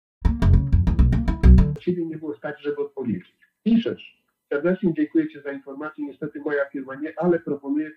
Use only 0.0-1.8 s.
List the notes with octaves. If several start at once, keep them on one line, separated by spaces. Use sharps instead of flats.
A#3
F1
C#3
F2
E2
B1
A#3
E4
B1
D3